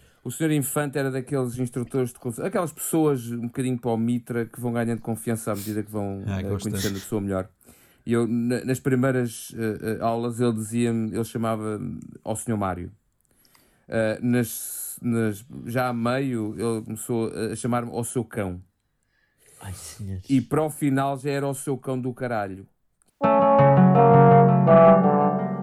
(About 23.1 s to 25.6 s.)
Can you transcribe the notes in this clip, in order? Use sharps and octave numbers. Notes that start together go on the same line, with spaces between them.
A3 C#4
A3
C#3
F#3
A3 A#3
C#3
C#3
A3
E3 G3
G3
D3 G3
G3
A#3